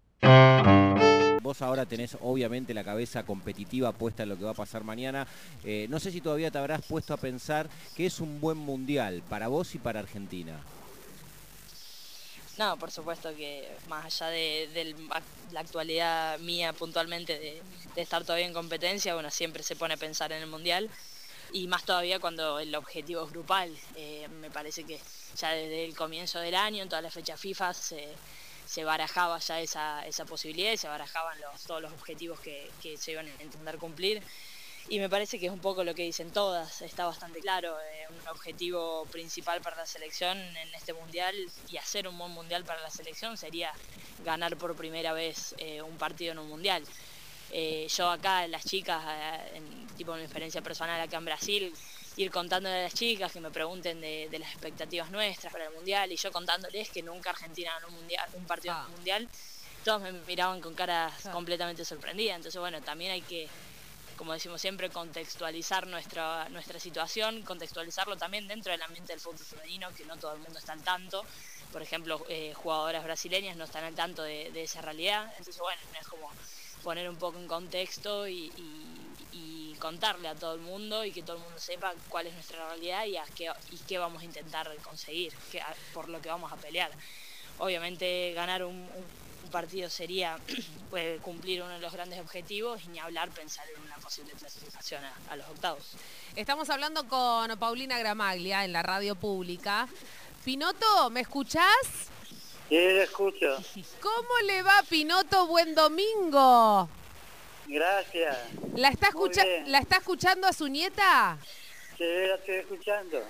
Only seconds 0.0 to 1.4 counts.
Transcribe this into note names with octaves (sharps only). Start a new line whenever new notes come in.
C3
G2
A4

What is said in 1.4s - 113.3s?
Vos ahora tenés obviamente la cabeza competitiva puesta en lo que va a pasar mañana. Eh, no sé si todavía te habrás puesto a pensar que es un buen mundial para vos y para Argentina. No, por supuesto que más allá de, la actualidad mía puntualmente de, estar todavía en competencia, bueno, siempre se pone a pensar en el Mundial y más todavía cuando el objetivo es grupal. Eh, me parece que ya desde el comienzo del año, en todas las fechas FIFA, se, barajaba ya esa, posibilidad y se barajaban todos los objetivos que se iban a intentar cumplir y me parece que es un poco lo que dicen todas, está bastante claro, eh, un objetivo principal para la selección en este mundial y hacer un buen mundial para la selección sería ganar por primera vez eh, un partido en un mundial. Eh, yo acá, las chicas, en, tipo mi experiencia personal acá en Brasil, ir contándole a las chicas que me pregunten de, las expectativas nuestras para el mundial y yo contándoles que nunca Argentina ganó un, mundial, un partido en un ah. mundial, todos me miraban con caras completamente sorprendidas. Entonces, bueno, también hay que como decimos siempre, contextualizar nuestra, nuestra situación, contextualizarlo también dentro del ambiente del fútbol femenino, que no todo el mundo está al tanto. Por ejemplo, eh, jugadoras brasileñas no están al tanto de, esa realidad. Entonces, bueno, es como poner un poco en contexto y, contarle a todo el mundo y que todo el mundo sepa cuál es nuestra realidad y, qué, y qué vamos a intentar conseguir, por lo que vamos a pelear. Obviamente ganar un partido sería pues, cumplir uno de los grandes objetivos y ni hablar pensar en una posible clasificación a, los octavos. Estamos hablando con Paulina Gramaglia en la radio pública. Pinoto, ¿me escuchás? Sí, escucho. ¿Cómo le va, Pinoto? Buen domingo. Gracias. ¿La está, ¿La está escuchando a su nieta? Sí, la estoy escuchando.